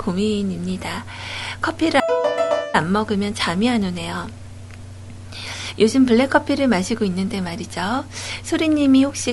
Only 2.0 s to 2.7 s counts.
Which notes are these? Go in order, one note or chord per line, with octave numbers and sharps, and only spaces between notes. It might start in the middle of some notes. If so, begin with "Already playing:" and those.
Already playing: E5
B4
D5
E5
D5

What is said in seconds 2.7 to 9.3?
안 먹으면 잠이 안 오네요. 요즘 블랙커피를 마시고 있는데 말이죠. 소리님이 혹시